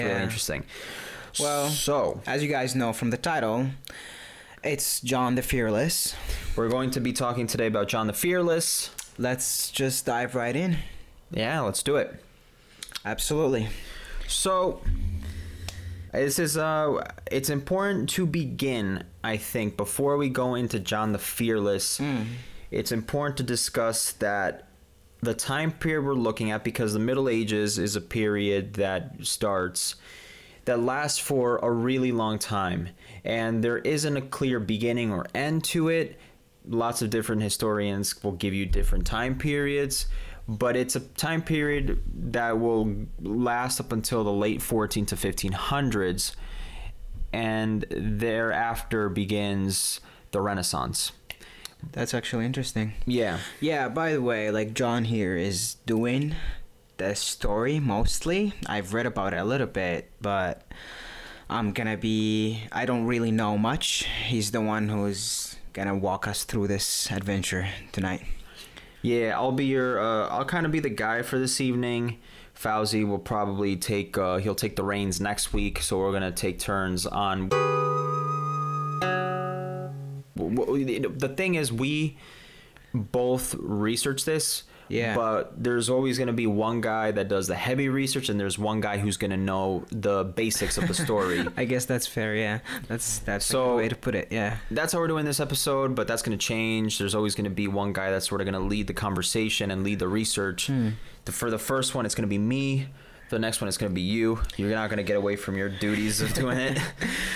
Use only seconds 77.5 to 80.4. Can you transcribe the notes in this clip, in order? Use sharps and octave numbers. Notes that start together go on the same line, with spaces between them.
D3 G4 G#4 B4 C#6 D#6
C#3 F#3